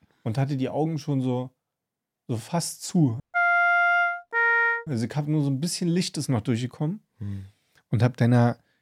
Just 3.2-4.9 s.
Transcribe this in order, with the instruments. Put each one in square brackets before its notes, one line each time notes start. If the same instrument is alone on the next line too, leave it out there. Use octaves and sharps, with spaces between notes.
[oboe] F5
A#4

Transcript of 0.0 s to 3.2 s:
und hatte die Augen schon so, so fast zu.